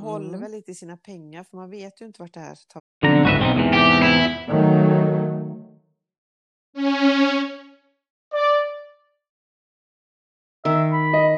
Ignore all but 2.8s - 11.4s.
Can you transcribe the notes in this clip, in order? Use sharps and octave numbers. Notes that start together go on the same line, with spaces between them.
B1 F2 D3 A#5
G1 C#2 G#2 F#4 B4 E5
B1 C4 D4 D#4
E2 G#2 C3 E3
G4
E4
D#3 F#3 A3
C#4
D5
D#3 E5
B5
D#5